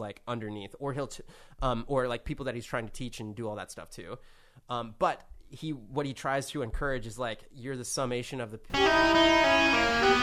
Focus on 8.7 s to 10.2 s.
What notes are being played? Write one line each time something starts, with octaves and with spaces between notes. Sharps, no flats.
C#4 G4
D#4 E4
D#4
C#4
A#3
B3 G4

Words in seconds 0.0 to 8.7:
like underneath or he'll t- um or like people that he's trying to teach and do all that stuff too. Um but he what he tries to encourage is like you're the summation of the